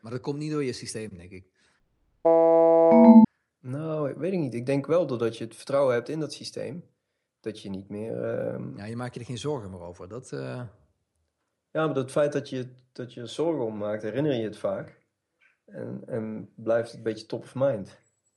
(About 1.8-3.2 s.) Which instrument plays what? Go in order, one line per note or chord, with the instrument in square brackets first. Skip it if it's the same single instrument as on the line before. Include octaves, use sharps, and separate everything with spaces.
[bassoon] E3
[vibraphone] A#3
A3